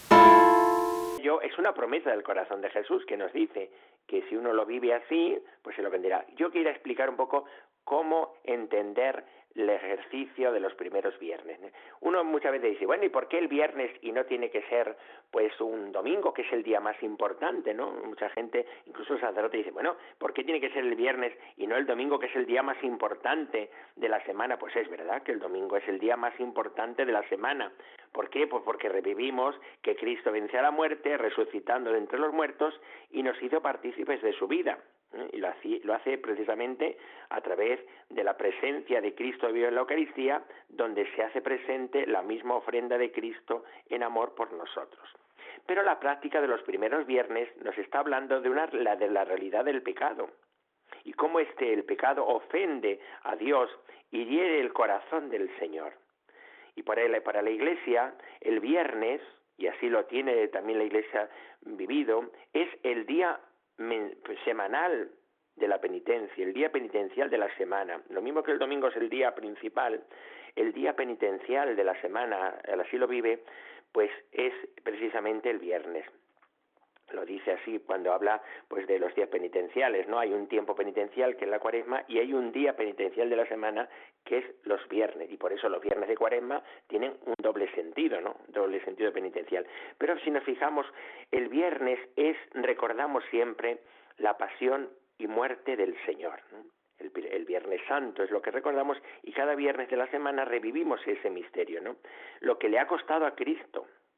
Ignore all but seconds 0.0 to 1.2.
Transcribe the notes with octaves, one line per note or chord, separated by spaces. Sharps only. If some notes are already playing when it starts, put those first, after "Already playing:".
E4 F4 A4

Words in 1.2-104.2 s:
yo, es una promesa del corazón de Jesús que nos dice que si uno lo vive así, pues se lo venderá. Yo quiero explicar un poco cómo entender el ejercicio de los primeros viernes. Uno muchas veces dice, bueno, ¿y por qué el viernes y no tiene que ser pues un domingo, que es el día más importante, ¿no? Mucha gente, incluso el sacerdote dice, bueno, ¿por qué tiene que ser el viernes y no el domingo, que es el día más importante de la semana? Pues es verdad que el domingo es el día más importante de la semana. ¿Por qué? Pues porque revivimos que Cristo venció a la muerte, resucitando de entre los muertos y nos hizo partícipes de su vida. ¿Eh? y lo hace, lo hace, precisamente a través de la presencia de Cristo vivo en la Eucaristía, donde se hace presente la misma ofrenda de Cristo en amor por nosotros. Pero la práctica de los primeros viernes nos está hablando de, una, la, de la realidad del pecado y cómo este el pecado ofende a Dios y hiere el corazón del Señor. Y para, para la Iglesia, el viernes, y así lo tiene también la Iglesia vivido, es el día semanal de la penitencia, el día penitencial de la semana. Lo mismo que el domingo es el día principal, el día penitencial de la semana, así lo vive, pues es precisamente el viernes lo dice así cuando habla pues de los días penitenciales, ¿no? Hay un tiempo penitencial que es la Cuaresma y hay un día penitencial de la semana que es los viernes y por eso los viernes de Cuaresma tienen un doble sentido, ¿no? Doble sentido penitencial. Pero si nos fijamos, el viernes es recordamos siempre la pasión y muerte del Señor, El, el, Viernes Santo es lo que recordamos y cada viernes de la semana revivimos ese misterio, ¿no? Lo que le ha costado a Cristo,